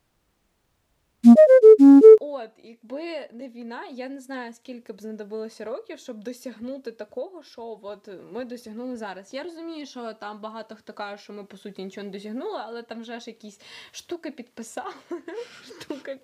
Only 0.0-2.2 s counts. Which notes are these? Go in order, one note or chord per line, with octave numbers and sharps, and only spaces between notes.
A#3
D#5
C5
A4
C#4
A4